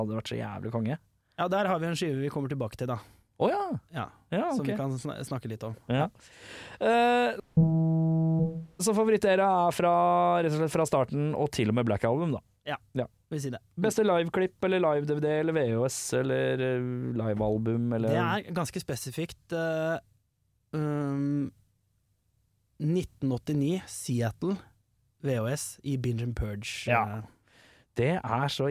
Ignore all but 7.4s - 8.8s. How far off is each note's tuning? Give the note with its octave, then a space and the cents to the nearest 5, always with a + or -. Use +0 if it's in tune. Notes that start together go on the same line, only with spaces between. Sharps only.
E3 -35